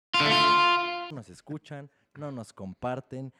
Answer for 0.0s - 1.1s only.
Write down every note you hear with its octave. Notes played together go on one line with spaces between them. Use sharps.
F4
D3
A3
F4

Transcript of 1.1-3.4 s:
nos escuchan, no nos comparten,